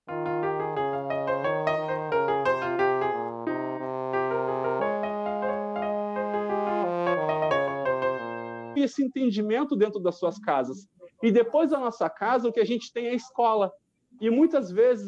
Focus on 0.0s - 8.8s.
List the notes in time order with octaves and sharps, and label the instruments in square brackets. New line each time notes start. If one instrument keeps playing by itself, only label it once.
[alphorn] D#3 [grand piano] F4
[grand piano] F4
G4
G#4
[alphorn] C#3 [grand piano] G#4
[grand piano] F5
D#5
C5
[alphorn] D#3 [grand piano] C#5
[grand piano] D#5
[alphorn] D#3
[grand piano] C5
[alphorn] C#3 [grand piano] A#4
[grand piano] G#4
[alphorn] C3 [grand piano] C5
[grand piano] F4
[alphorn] C3 [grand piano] G4
[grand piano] G#4
[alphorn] A#2
[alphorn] C3 [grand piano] D#4
[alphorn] C3
[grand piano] G4
A#4
G#4
A#4
[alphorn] G#3 [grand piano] C#5
[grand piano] D#5
F5
C5
C#5
F5
D#5
C5
G#4
G4
F4
[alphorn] F3
[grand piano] C#5
[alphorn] D#3
[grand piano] D#5
D#5
[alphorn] C#3 [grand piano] C#5
[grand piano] C#5
[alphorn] C3 [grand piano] C5
[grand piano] C5
[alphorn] A#2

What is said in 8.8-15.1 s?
e esse entendimento dentro das suas casas. E depois da nossa casa, o que a gente tem é a escola. E muitas vezes